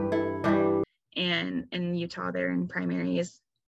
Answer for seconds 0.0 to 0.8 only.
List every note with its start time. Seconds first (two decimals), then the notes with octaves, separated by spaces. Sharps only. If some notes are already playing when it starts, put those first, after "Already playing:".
Already playing: G2 E3 G4 B4
0.12 E4 A4
0.44 G2 E3 G3 D4 G4